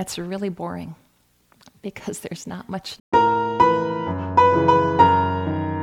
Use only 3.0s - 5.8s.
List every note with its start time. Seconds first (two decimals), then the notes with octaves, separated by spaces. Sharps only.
3.13 A2 A#4 A#5
3.60 E3 B4 B5
4.07 F#2
4.37 B4 B5
4.52 C#3 E3
4.68 B4 B5
4.99 F#2 A#4 A#5
5.46 D#3